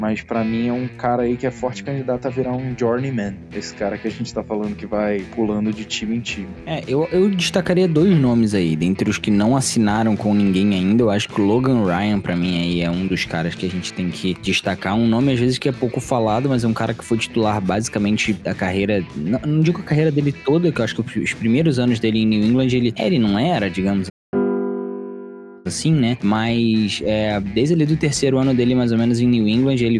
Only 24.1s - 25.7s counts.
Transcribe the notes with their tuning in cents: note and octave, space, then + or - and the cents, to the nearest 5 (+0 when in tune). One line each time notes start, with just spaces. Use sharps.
G3 +25 B3 +0 F4 +0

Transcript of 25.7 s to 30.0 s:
assim, né? Mas é, desde ali do terceiro ano dele, mais ou menos, em New England, ele